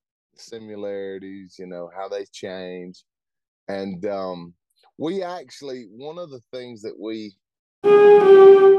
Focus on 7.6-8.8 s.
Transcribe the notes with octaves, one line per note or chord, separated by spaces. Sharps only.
G#4
G4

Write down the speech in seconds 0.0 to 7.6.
similarities you know how they change. And um we actually one of the things that we